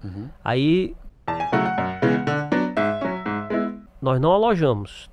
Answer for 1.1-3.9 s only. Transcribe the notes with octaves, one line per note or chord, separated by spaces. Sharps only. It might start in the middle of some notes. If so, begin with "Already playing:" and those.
E2 A5
G#5
C#3 F#3 A3 E4 F#5
F#5
F#2
C#3 E3 G#3 B3
D3
F#3 B3 D4
G#2 E5
F#3 C#4
G#2
G#3 B3 E4